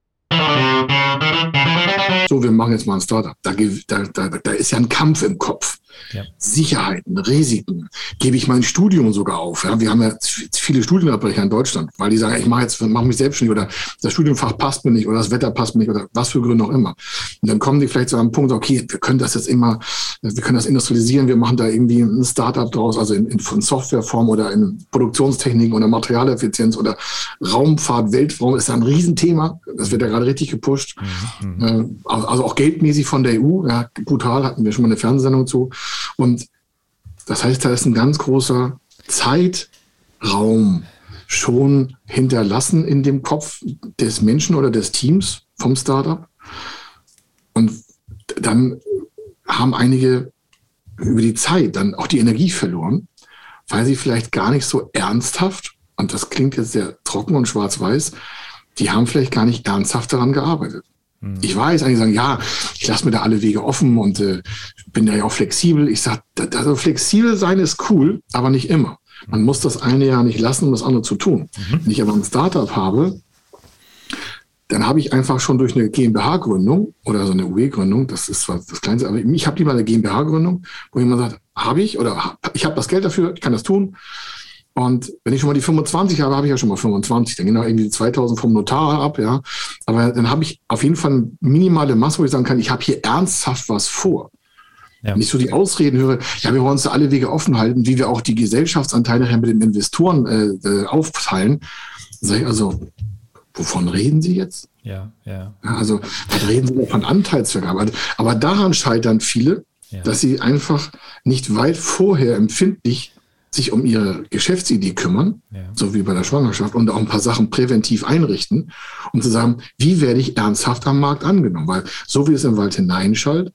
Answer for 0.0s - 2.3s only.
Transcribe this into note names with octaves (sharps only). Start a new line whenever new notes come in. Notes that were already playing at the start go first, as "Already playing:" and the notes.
E3
D#3
D3
C3
C#3
D#3
E3
C#3
E3
F3
G3
G3
F#3